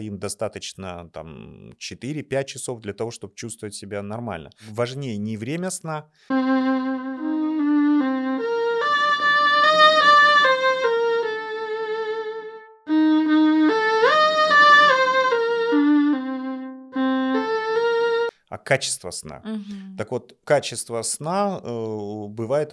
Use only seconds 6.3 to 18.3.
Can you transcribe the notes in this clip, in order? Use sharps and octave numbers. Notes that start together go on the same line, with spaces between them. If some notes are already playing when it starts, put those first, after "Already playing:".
Already playing: C4
D#4
D4
C4
A#4
D5
D5
D#5
D5
C5
A#4
A4
D#4
D#4
A4
D#5
D5
C5
A#4
D4
C4
C4
A4
A#4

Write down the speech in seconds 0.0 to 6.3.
им достаточно там 4-5 часов для того, чтобы чувствовать себя нормально. Важнее не время сна,